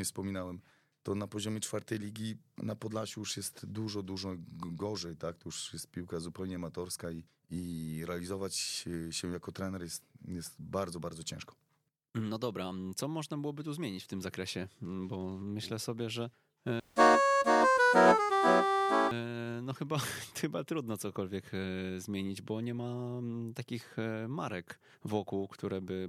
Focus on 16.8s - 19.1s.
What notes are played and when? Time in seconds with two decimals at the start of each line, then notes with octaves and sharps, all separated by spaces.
16.98 A#3 D#4 F#4 C#5
17.46 A#3 D#4 F#4 C#5
17.62 C5
17.78 B4
17.94 F#3 B3 E4 A#4
18.06 A4
18.18 G#4
18.30 G4
18.43 F#3 B3 E4
18.90 A3 C#4 E4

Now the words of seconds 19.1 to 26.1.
no chyba, chyba trudno cokolwiek e, zmienić, bo nie ma mm, takich e, marek wokół, które by,